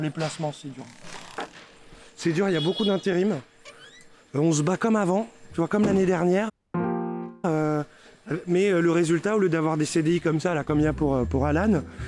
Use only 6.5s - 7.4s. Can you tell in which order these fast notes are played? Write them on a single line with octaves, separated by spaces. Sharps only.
F3 A#3 G4